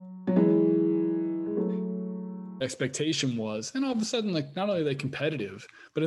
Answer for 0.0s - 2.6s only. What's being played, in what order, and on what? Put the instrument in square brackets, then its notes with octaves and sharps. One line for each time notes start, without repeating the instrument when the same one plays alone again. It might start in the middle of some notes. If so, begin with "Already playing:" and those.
Already playing: [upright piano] F#3
F#3
E3 G#3
G#3
F#3 A3